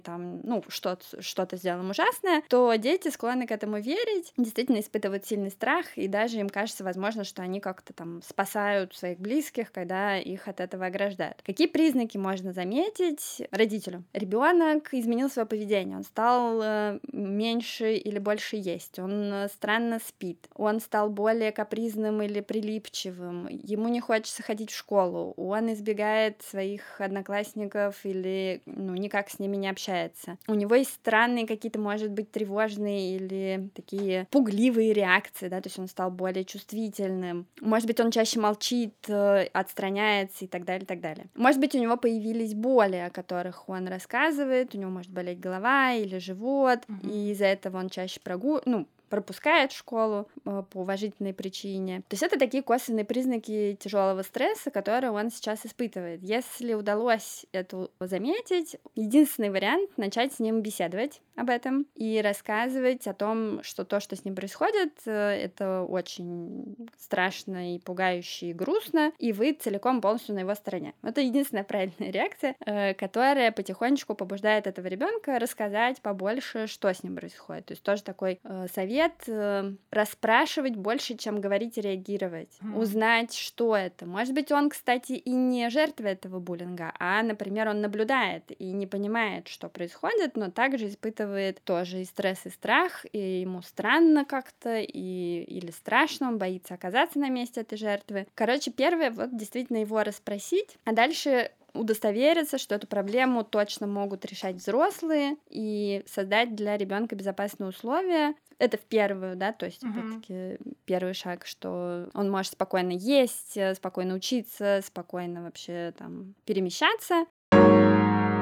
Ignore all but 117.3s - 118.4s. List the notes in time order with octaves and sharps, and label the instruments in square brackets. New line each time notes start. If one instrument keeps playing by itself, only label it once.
[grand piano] G#2 F#3 A#3 C#5